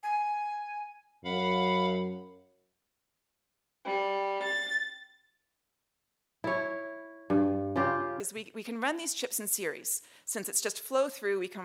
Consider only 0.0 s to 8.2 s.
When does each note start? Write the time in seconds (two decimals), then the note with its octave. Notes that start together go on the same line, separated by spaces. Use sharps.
0.03 G#5
1.24 F#2 F5 F#5 B5
3.85 G3
4.42 A6
6.44 E4 C#5
7.30 G2
7.76 C#3 F4 G4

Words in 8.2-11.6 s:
is we, we can run these chips in series. Since it's just flow through, we can